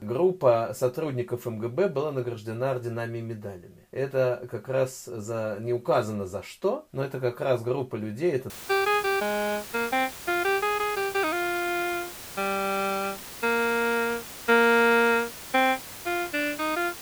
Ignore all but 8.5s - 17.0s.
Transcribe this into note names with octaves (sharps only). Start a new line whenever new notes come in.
G4
G#4
G4
G#3
A#3
C4
F4
G4
G#4
G#4
G4
G4
D#4
F4
G3
A#3
A#3
C4
F4
D4
D#4
F4